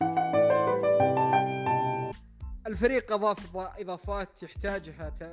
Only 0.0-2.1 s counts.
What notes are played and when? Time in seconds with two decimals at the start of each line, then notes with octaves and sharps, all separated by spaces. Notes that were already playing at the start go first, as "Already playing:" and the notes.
0.01 E3 F#5
0.17 F#5
0.33 A2 D5
0.50 C5
0.66 G3 B4
0.83 D5
1.00 C3 G5
1.17 A5
1.32 G3 G5
1.66 B2 A5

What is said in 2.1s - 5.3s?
الفريق أضاف إضافات يحتاجها